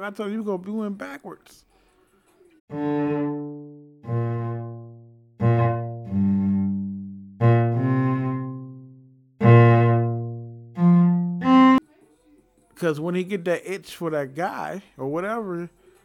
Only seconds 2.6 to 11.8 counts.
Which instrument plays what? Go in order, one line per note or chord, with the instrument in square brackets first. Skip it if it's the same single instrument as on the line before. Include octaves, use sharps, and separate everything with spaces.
[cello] D3
A#2
A#2
G2
A#2
C3
A#2
F3
C4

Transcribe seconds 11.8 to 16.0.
Cause when he get that itch for that guy or whatever,